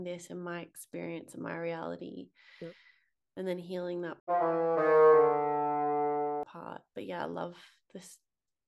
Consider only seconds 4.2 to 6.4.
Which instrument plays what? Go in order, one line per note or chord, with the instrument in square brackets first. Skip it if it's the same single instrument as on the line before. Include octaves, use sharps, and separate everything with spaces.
[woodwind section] F3
E3
D#3
D3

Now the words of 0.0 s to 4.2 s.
this in my experience and my reality? Yep. And then healing that